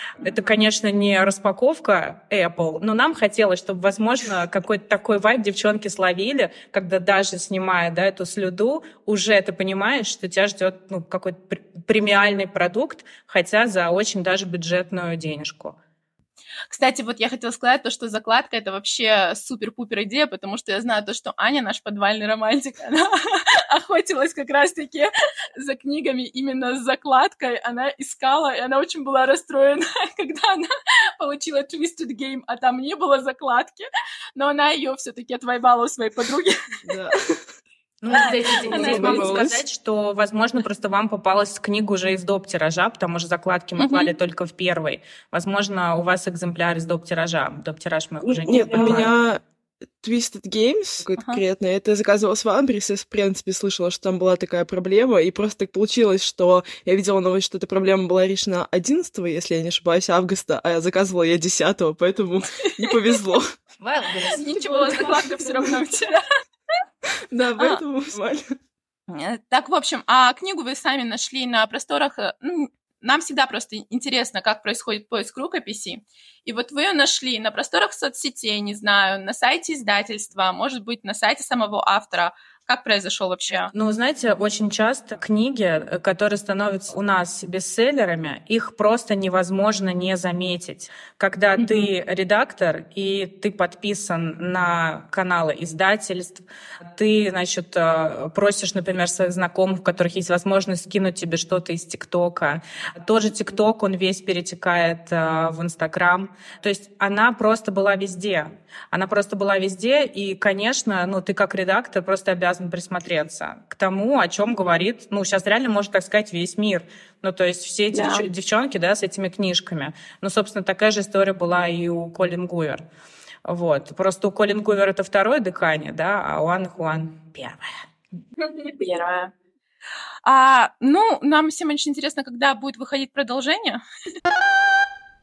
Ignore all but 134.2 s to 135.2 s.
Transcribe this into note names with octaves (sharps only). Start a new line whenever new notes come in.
F4
G#5
F#5
G5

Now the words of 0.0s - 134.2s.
Это, конечно, не распаковка Apple, но нам хотелось, чтобы, возможно, какой-то такой вайб девчонки словили, когда даже снимая, да, эту слюду, уже ты понимаешь, что тебя ждет, ну, какой-то премиальный продукт, хотя за очень даже бюджетную денежку. Кстати, вот я хотела сказать то, что закладка это вообще супер-пупер идея, потому что я знаю то, что Аня, наш подвальный романтик, она охотилась как раз-таки за книгами именно с закладкой. Она искала, и она очень была расстроена, когда она получила Twisted Game, а там не было закладки, но она ее все-таки отвоевала у своей подруги. Да. Ну, здесь, здесь могу сказать, что, возможно, просто вам попалась книга уже из доп. тиража, потому что закладки мы клали только в первой. Возможно, у вас экземпляр из доп. тиража. Доп. тираж мы уже не Нет, у меня Twisted Games конкретно, ага. это заказывалось в Амбрисе, в принципе, слышала, что там была такая проблема, и просто так получилось, что я видела новость, что эта проблема была решена 11 если я не ошибаюсь, августа, а я заказывала я 10 поэтому не повезло. Ничего, закладка все равно у тебя. Да, а. поэтому нормально. Э, так, в общем, а книгу вы сами нашли на просторах, э, ну, нам всегда просто интересно, как происходит поиск рукописи. И вот вы ее нашли на просторах соцсетей, не знаю, на сайте издательства, может быть, на сайте самого автора. Как произошел вообще? Ну, знаете, очень часто книги, которые становятся у нас бестселлерами, их просто невозможно не заметить. Когда mm-hmm. ты редактор и ты подписан на каналы издательств, ты, значит, э, просишь, например, своих знакомых, у которых есть возможность скинуть тебе что-то из ТикТока. Тот же ТикТок, он весь перетекает э, в Инстаграм. То есть она просто была везде. Она просто была везде, и, конечно, ну, ты как редактор просто обязан присмотреться к тому, о чем говорит, ну, сейчас реально можно так сказать, весь мир. Ну, то есть все эти да. девчонки, да, с этими книжками. Ну, собственно, такая же история была и у Колин Гувер. Вот. Просто у Колин Гувер это второе дыхание, да, а у Анны Хуан первое. Первое. А, ну, нам всем очень интересно, когда будет выходить продолжение.